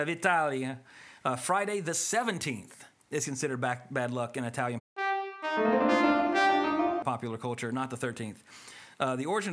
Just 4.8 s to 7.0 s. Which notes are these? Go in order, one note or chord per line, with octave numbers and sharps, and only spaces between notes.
G4
D#4
A3
A#3
C4
D4
D#4 F4
D4
F4
G4
D4
D#4
F4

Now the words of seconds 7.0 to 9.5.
popular culture, not the thirteenth. Uh, the origin